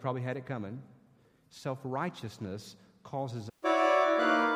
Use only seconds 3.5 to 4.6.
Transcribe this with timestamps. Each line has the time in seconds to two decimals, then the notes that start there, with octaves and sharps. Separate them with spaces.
3.64 E4 F#4 C#5 D5 D6
4.18 A#3 D#4 B4 F5 D6 F#6